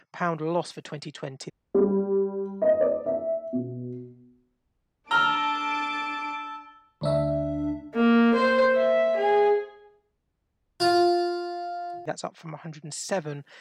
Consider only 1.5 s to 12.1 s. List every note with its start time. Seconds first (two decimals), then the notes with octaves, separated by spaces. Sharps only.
1.74 G3
2.62 D#5
2.81 D5
3.06 E5
3.53 B2
5.11 D4 A5 A#5 E6 F6 D7 G7
7.01 D2 D4 E5
7.95 A#3
8.34 C5
8.75 E5
9.17 G#4
10.80 F4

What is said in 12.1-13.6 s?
That's up from 107